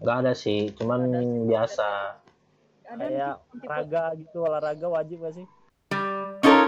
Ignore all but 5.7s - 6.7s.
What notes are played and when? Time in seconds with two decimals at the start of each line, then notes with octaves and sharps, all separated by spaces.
5.91 G3
6.43 C#4 D#4 F4 A4 A#4 C#5